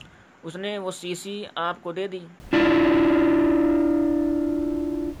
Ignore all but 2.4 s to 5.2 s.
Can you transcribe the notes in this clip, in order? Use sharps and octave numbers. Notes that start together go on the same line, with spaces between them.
D4 E4 F4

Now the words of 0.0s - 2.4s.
اس نے وہ شیشی آپ کو دے دی۔